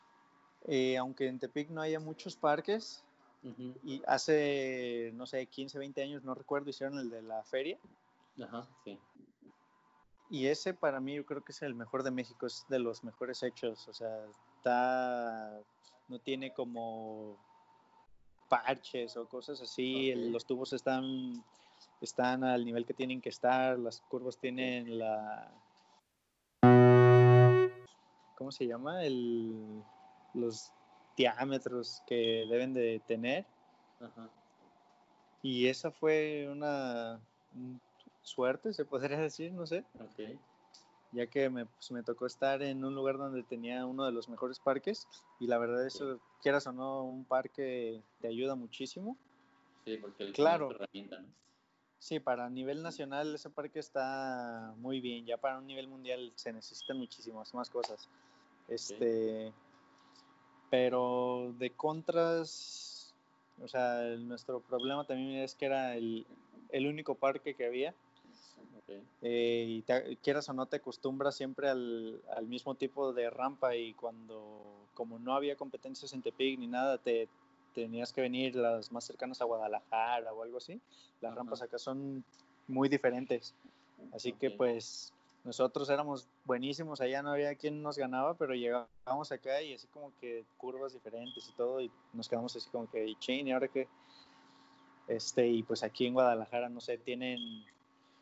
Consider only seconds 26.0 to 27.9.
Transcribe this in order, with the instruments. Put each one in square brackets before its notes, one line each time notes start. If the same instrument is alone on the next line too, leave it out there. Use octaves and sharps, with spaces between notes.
[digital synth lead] B2 [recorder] F#4